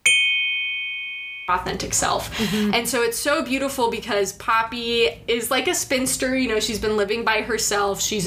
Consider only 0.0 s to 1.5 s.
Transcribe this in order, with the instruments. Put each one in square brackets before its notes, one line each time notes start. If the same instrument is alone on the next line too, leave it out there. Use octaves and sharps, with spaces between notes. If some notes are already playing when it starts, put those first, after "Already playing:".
[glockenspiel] C#7 D#7 G7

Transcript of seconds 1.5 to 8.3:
authentic self. And so it's so beautiful because Poppy is like a spinster, you know, she's been living by herself. She's